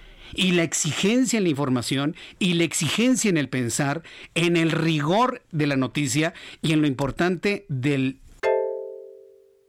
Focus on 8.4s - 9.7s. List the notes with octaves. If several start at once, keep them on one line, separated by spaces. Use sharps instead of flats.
G4 A4 C5 D#5 E5 A5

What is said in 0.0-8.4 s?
Y la exigencia en la información y la exigencia en el pensar, en el rigor de la noticia y en lo importante del